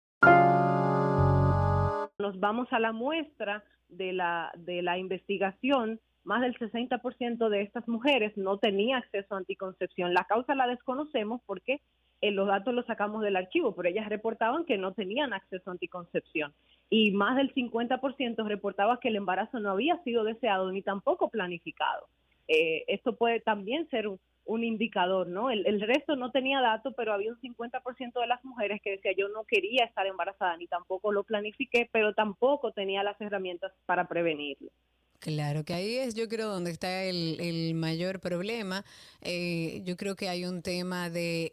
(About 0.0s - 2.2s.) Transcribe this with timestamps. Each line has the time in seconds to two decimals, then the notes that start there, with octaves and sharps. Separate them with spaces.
0.23 C#3 F#3 G#3 D4 F4 G#4 F6
1.18 F#1